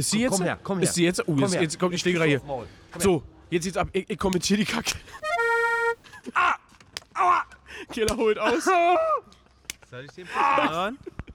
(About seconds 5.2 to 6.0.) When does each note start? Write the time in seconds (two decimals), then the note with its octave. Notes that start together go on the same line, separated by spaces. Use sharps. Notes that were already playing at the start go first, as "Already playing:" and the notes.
5.23 D#5
5.30 F5
5.37 A#4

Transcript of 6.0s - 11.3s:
Ah! Aua! Killer holt aus. Soll ich den hören?